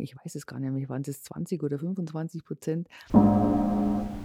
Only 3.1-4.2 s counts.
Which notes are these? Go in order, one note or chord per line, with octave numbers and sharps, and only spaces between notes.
A#1 G#2